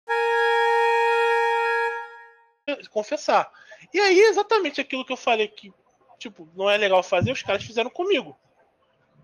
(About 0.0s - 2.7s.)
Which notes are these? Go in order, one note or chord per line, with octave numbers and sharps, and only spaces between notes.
A#4 G#5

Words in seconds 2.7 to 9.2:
confessar. E aí, exatamente aquilo que eu falei que, tipo, não é legal fazer, os caras fizeram comigo.